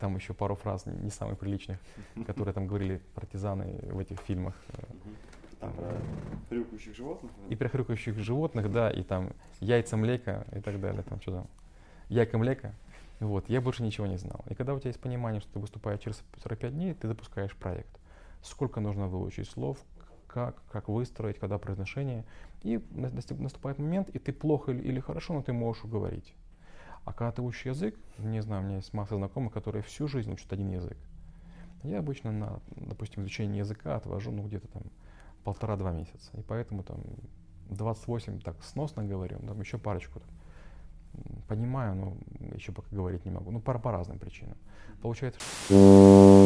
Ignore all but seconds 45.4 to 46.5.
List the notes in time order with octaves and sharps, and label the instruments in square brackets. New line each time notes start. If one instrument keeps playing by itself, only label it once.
[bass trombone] G2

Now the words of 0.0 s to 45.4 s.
там еще пару фраз не, не самых приличных, которые там говорили партизаны в этих фильмах. Там про хрюкающих животных? И про хрюкающих животных, да, и там яйца млека и так далее, там что там, яйка млека. Вот, я больше ничего не знал. И когда у тебя есть понимание, что ты выступаешь через 45 дней, ты запускаешь проект. Сколько нужно выучить слов, как, как выстроить, когда произношение. И наступает момент, и ты плохо или хорошо, но ты можешь уговорить. А когда ты учишь язык, не знаю, у меня есть масса знакомых, которые всю жизнь учат один язык. Я обычно на, допустим, изучение языка отвожу, ну, где-то там полтора-два месяца. И поэтому там 28 так сносно говорю, там еще парочку там, понимаю, но еще пока говорить не могу. Ну, по, по разным причинам. Получается,